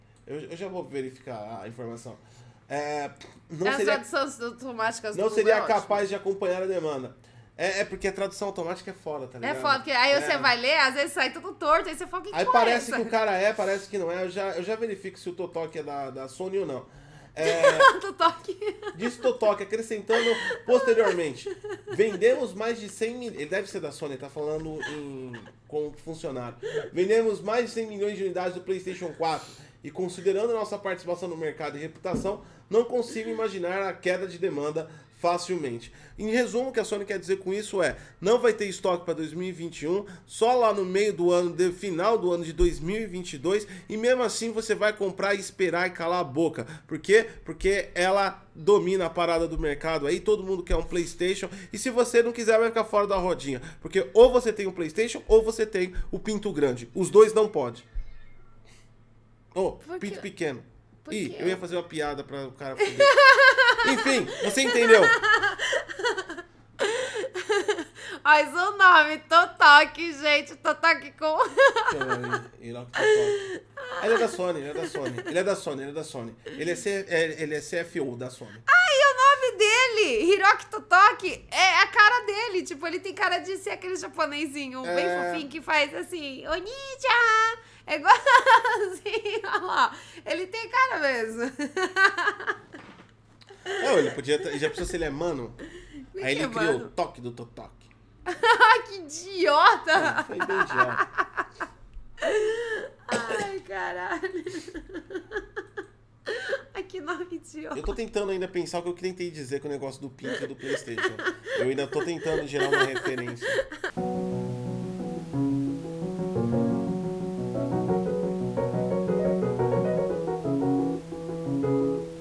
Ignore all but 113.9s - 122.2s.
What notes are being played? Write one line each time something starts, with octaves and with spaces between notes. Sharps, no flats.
F#3 B3
F#3
B2
B2
F#3
F#3
E3 B3
E3
C#3
C#3
E3
E3
F#3
F#3
A#2
A#2 A#3 C#4
F#3
F#3
F#3
F#3
B2
B2 C#4 E4
F#3 D#4 F#4
F#3 F#4 A#4
F#3 G#4 B4
F#3
B2
B2 A#4 C#5
F#3 B4 D#5
F#3 A#4 C#5
F#3 G#4 B4
D#5
F#3 A#4 C#5
B2 G#4 B4
B2 F#4 A#4
A#4 C#5
F#3
B4 D#5
F#3 A#4 C#5
E3 G#4 B4
E3 F#4 A#4
C#3 E4 G#4
C#3 F#4 A#4
E3
E3
E3
E3
C#3
C#3 G#4 B4
E3
E3